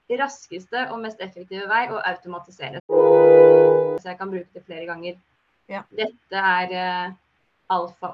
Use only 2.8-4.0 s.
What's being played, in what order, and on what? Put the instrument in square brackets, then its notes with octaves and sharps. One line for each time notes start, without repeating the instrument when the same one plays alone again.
[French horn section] D#3 F4 G#4 A#4 B4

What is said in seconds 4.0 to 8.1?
så jeg kan bruke det flere ganger. Ja. Dette er alfa